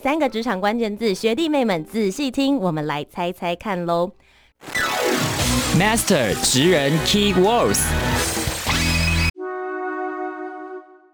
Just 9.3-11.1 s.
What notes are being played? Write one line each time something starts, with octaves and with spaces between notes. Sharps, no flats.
D#4 F#4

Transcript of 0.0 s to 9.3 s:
三个职场关键字，学弟妹们仔细听，我们来猜猜看喽。Master 职人 Key Words。